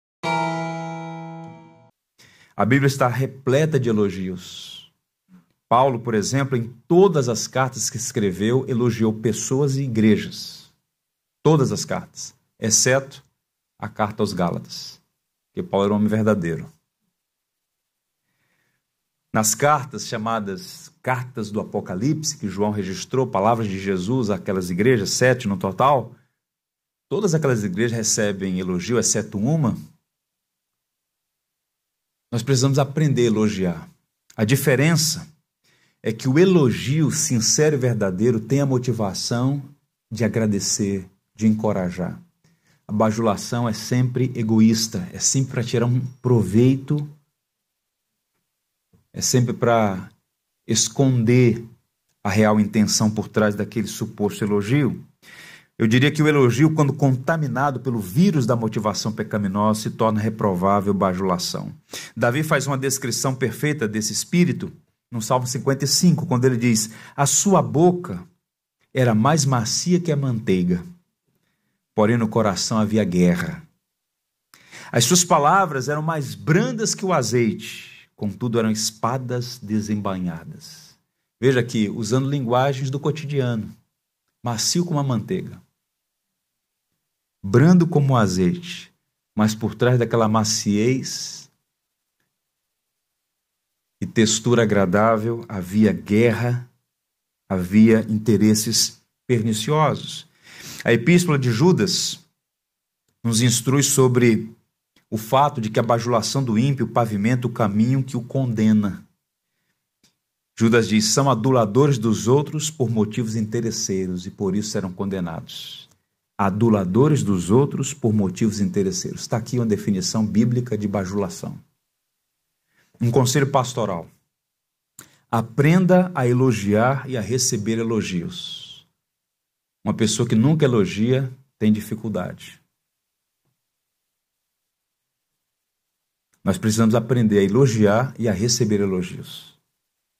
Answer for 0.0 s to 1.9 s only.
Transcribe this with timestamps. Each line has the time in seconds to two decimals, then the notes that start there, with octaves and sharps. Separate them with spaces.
0.24 E3 A#4